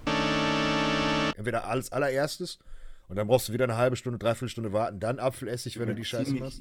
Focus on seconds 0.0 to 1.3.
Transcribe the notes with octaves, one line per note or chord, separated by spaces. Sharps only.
D#3 A3 C#4 D4